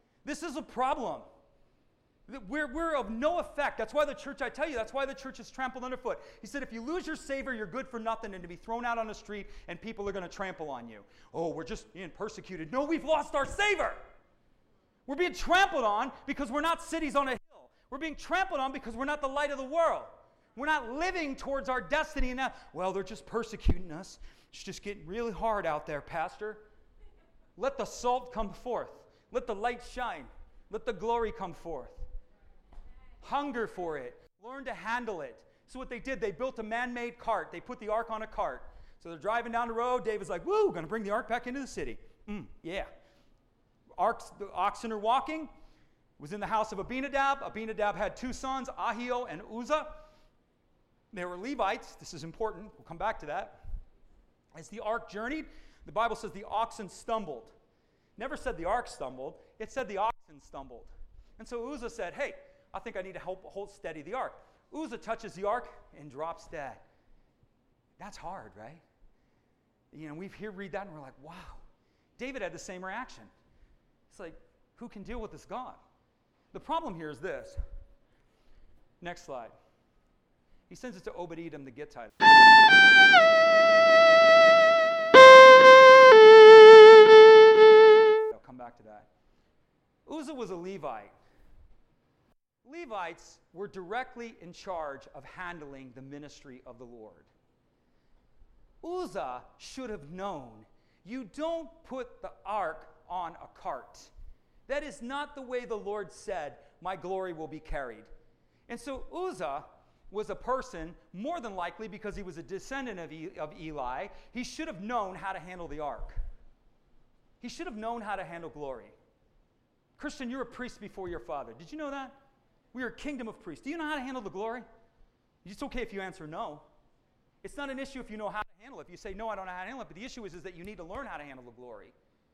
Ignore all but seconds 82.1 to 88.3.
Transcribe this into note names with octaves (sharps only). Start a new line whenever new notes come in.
A5
G5
E5
C5
C5
A4
A4
A4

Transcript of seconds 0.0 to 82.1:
this is a problem. We're, we're of no effect. That's why the church, I tell you, that's why the church is trampled underfoot. He said, if you lose your Savior, you're good for nothing and to be thrown out on the street and people are going to trample on you. Oh, we're just being persecuted. No, we've lost our Savior. We're being trampled on because we're not cities on a hill. We're being trampled on because we're not the light of the world. We're not living towards our destiny. Now, well, they're just persecuting us. It's just getting really hard out there, Pastor. Let the salt come forth. Let the light shine. Let the glory come forth. Hunger for it. Learn to handle it. So, what they did, they built a man made cart. They put the ark on a cart. So, they're driving down the road. David's like, Woo, gonna bring the ark back into the city. Mm, yeah. Arks, the oxen are walking. Was in the house of Abinadab. Abinadab had two sons, Ahio and Uzzah. They were Levites. This is important. We'll come back to that. As the ark journeyed, the Bible says the oxen stumbled. Never said the ark stumbled, it said the oxen stumbled. And so Uzzah said, Hey, I think I need to help hold steady the ark. Uzzah touches the ark and drops dead. That's hard, right? You know, we here read that and we're like, wow. David had the same reaction. It's like, who can deal with this God? The problem here is this. Next slide. He sends it to Obed Edom the Gittite.